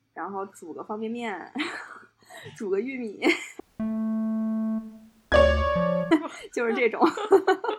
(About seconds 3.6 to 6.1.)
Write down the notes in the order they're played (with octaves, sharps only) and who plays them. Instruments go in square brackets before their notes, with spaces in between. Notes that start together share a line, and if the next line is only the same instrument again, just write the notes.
[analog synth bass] A3
[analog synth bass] D2 [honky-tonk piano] C#5 D5 G#6
[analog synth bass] F3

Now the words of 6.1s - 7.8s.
就是这种。